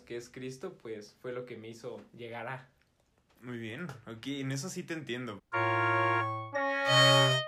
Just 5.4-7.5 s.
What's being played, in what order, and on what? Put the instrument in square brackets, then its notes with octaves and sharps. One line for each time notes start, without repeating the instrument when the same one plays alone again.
[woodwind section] A2 C#6 [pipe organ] F4 A#4 C#5
[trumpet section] C#4 [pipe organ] A#6
[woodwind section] C3 [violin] D#5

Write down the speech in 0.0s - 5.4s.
que es Cristo, pues fue lo que me hizo llegar a. Muy bien, ok, en eso sí te entiendo,